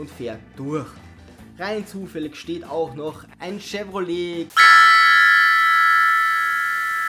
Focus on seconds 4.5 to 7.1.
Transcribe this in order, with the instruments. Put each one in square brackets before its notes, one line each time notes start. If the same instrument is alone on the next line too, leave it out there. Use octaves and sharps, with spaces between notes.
[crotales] E6 F6 G#6 A6 B6 C#7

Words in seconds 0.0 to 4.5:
und fährt durch. Rein zufällig steht auch noch ein Chevrolet